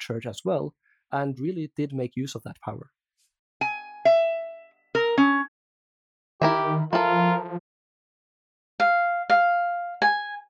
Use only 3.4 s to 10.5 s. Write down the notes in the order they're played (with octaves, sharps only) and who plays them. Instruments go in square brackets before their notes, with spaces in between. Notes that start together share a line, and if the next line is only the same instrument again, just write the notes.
[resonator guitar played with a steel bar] G#5
E5
A#4
C#4
[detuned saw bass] D#3 [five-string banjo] E4 A#4 E5 [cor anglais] G4
[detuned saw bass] F3 [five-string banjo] E4 A4 [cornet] F4 [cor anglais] A#4
[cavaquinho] F5
F5
G#5